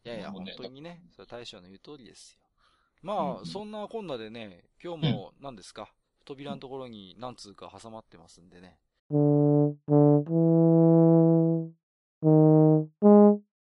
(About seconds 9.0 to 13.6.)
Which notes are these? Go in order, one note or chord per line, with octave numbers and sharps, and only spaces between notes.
D3
D3
E3
D#3
G#3